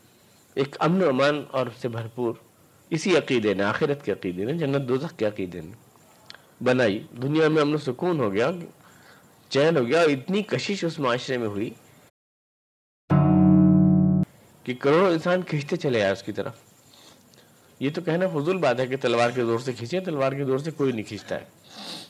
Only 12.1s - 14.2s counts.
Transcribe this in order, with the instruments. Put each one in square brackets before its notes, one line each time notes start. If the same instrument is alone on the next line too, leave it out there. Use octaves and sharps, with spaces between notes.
[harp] F#2 D3 F#3 D#4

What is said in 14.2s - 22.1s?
کہ کروڑوں انسان کھینچتے چلے آئے اس کی طرف۔ یہ تو کہنا فضول بات ہے کہ تلوار کے زور سے کھینچے تلوار کے زور سے کوئی نہیں کھینچتا ہے۔